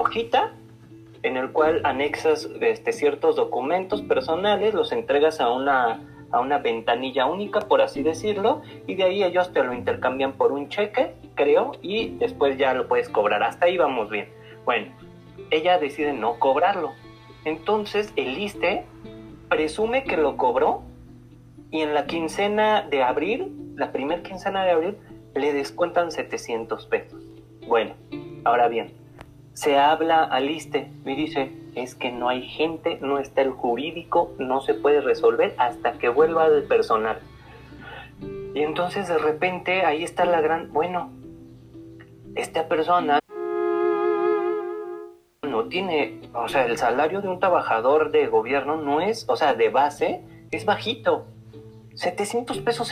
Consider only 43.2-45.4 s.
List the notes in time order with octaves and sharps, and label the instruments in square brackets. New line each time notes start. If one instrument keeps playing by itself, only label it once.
[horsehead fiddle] F4 G#4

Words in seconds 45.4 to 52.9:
no tiene, o sea, el salario de un trabajador de gobierno no es, o sea, de base, es bajito. 700 pesos